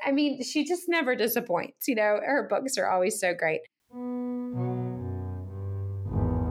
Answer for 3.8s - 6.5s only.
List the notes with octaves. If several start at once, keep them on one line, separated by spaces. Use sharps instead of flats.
B3
B2 F#3
F#2
G2
G#1 E2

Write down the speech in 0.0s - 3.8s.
I mean, she just never disappoints. You know, her books are always so great.